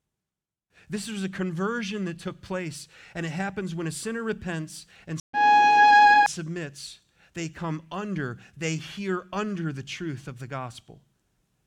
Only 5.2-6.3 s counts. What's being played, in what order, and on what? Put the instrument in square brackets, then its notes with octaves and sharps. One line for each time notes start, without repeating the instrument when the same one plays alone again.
[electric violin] G#5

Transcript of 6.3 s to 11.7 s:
submits. They come under, they hear under the truth of the gospel.